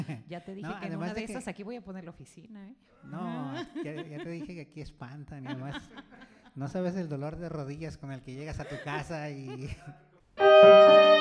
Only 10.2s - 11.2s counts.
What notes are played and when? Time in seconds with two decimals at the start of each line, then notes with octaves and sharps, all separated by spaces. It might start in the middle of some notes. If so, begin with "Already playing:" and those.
10.40 G4 D#5
10.63 G3
10.87 D4